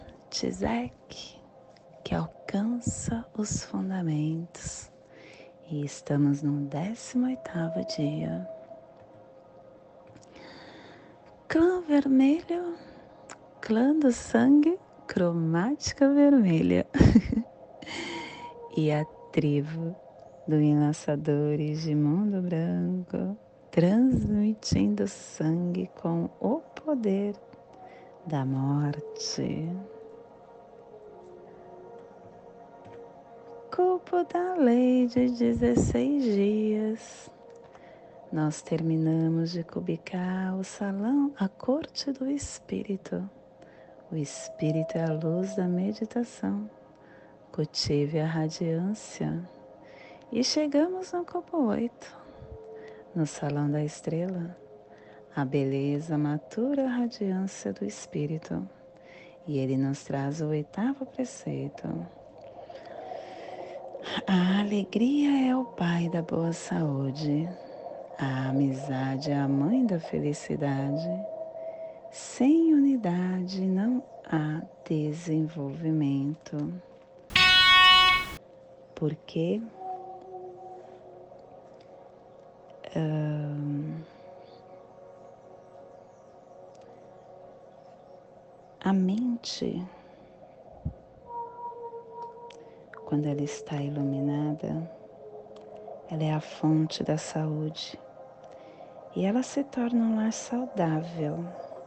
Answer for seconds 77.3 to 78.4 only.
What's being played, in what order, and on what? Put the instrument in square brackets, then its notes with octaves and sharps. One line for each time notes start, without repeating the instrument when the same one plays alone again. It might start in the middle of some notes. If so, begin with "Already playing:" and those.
[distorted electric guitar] F#4